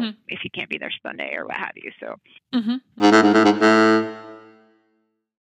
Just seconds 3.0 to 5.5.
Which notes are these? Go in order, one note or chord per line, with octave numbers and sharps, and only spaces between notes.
G#2
A2
G#2
A2
G#2
A2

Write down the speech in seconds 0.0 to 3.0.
don't if you can't be there Sunday or what have you. So mm-hmm.